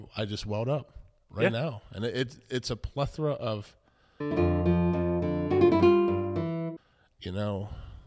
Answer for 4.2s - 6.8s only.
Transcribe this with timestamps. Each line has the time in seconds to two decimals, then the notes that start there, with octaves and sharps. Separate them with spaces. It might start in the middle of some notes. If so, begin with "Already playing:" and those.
Already playing: D3
4.31 E4
4.36 F2 F4
4.66 F3
4.93 F2
5.22 D3
5.50 G2 F#4
5.61 F4
5.72 E4
5.79 G3 F4
6.08 G2
6.36 E3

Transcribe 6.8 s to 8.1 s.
you know,